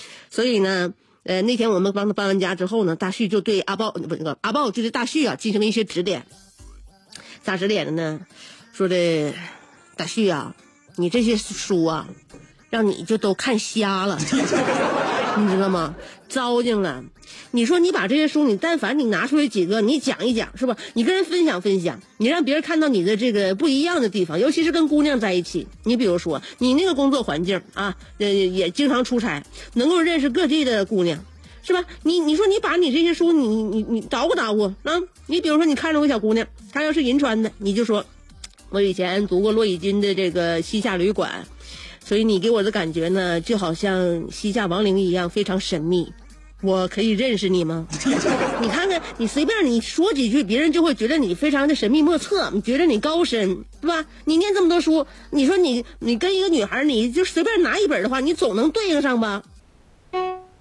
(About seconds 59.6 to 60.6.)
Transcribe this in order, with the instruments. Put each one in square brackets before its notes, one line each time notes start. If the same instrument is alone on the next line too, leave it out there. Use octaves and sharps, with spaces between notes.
[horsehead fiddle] F#4